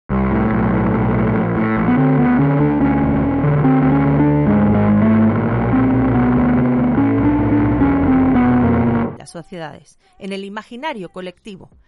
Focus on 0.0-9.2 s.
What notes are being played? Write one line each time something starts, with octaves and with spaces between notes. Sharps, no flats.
C2
A2
B1
A2
B1
A2
A#1
A2
A#1
B3
D3 C4
D2 B3
D3 C#4
D2 D4
D2 C#4
E1
E1
D3
D3 C4
D2 C4
C#4
D3
D4
D2
G#2 G#3
G#1
G#3
G#2
A3
G#1
A#2
B1
A#2 C4
B1
C3 B3
D2
C3
D2
A2 C#4
B1
D4
A2
D4
B1
E2 C#4
F1
C4
F1
B3
B2
F2 A#3
G1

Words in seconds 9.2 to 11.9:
las sociedades, en el imaginario colectivo,